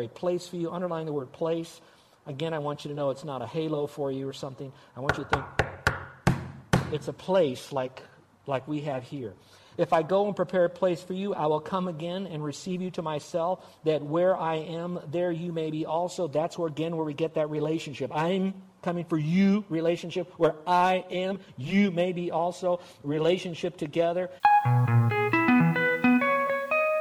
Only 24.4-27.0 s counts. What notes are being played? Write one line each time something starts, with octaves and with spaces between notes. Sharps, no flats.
G#5
B2
A#2
G#4
E4
B3
E3
B4
B3
C#5
C#5
D#5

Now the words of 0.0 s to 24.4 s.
a place for you. Underline the word place. Again, I want you to know it's not a halo for you or something. I want you to think it's a place like like we have here. If I go and prepare a place for you, I will come again and receive you to myself, that where I am, there you may be also. That's where, again, where we get that relationship. I'm coming for you relationship where I am, you may be also relationship together.